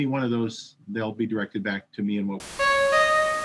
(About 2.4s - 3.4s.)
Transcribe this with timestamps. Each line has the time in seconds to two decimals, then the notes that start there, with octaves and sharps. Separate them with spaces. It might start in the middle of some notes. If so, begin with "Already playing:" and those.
2.59 C#5
2.93 D#5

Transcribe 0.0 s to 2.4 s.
one of those, they'll be directed back to me and what